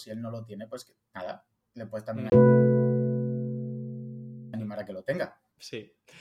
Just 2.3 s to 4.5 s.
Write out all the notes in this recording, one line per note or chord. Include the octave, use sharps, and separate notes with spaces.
C3 A3 F#4 B4